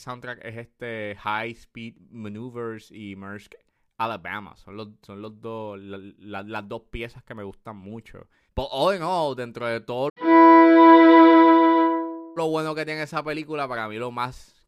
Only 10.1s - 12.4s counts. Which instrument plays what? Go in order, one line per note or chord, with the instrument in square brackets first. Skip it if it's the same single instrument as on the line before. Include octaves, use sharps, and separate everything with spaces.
[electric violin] E4 B4